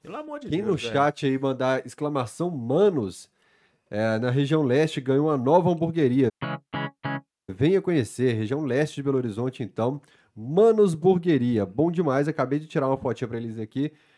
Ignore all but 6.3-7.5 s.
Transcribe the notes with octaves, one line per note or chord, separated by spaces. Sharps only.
C#3 E3 G#3 C#4
C#3 E3 G#3 C#4
C#3 E3 G#3 C#4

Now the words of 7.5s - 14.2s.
Venha conhecer, região leste de Belo Horizonte, então. Manos Burgueria, bom demais. Acabei de tirar uma fotinha pra eles aqui.